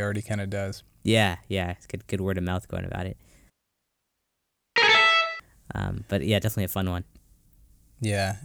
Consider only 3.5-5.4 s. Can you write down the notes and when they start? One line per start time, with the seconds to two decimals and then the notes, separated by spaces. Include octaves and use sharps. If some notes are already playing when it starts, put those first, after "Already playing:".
4.78 A#4
4.83 G#4
4.89 A4
4.95 E5